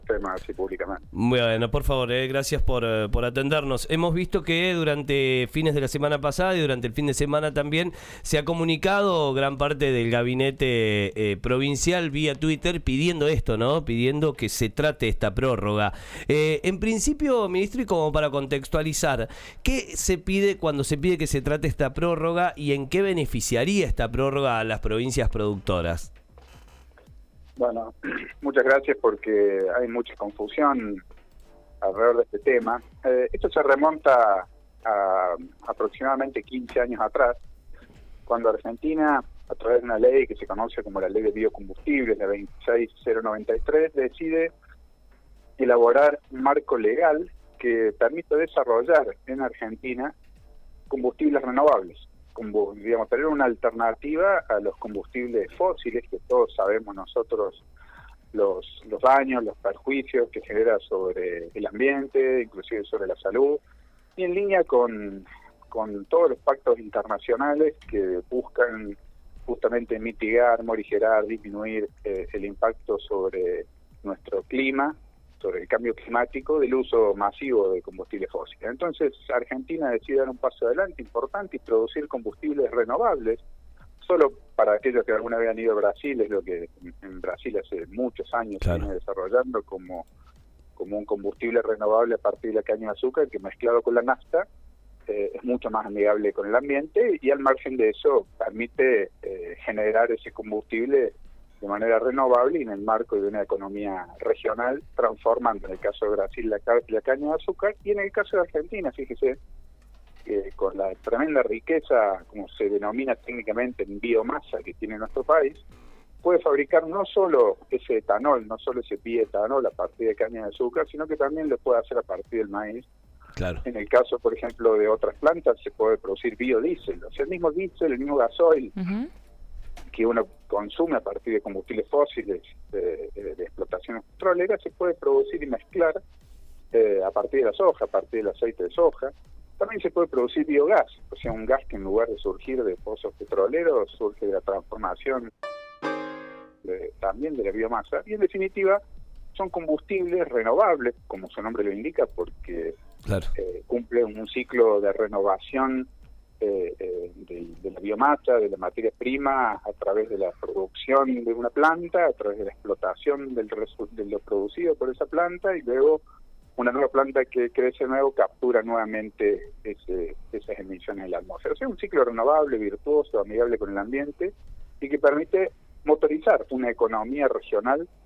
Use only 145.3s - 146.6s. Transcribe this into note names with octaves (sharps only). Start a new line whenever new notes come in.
D5
D#3 C4 G#4 C5 C#5 D6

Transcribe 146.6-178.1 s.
de, también de la biomasa. Y en definitiva, son combustibles renovables, como su nombre lo indica, porque eh, cumple un ciclo de renovación eh, eh, de, la biomasa, de la materia prima, a través de la producción de una planta, a través de la explotación del de lo producido por esa planta y luego una nueva planta que crece nuevo captura nuevamente ese, esas emisiones en la atmósfera. O sea, un ciclo renovable, virtuoso, amigable con el ambiente y que permite motorizar una economía regional